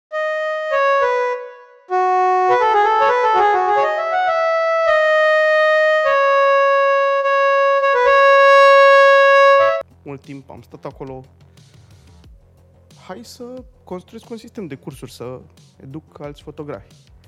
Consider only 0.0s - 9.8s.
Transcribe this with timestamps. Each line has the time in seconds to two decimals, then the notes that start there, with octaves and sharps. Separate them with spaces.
0.13 D#5
0.72 C#5
1.01 B4
1.91 F#4
2.50 B4
2.61 A4
2.73 G#4
2.84 A4
3.01 C#5
3.09 B4
3.23 A4
3.34 F#4
3.38 G#4
3.53 F#4
3.67 G#4
3.77 C#5
3.82 D#5
3.98 E5
4.12 F#5
4.27 E5
4.87 D#5
6.05 C#5
7.24 C#5
7.82 C#5
7.94 B4
8.06 C#5
9.60 E5